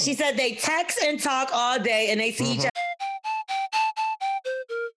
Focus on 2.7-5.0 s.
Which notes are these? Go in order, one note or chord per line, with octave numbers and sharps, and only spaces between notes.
F5
G5
A5
G5
A5
A5
G5
C5
A#4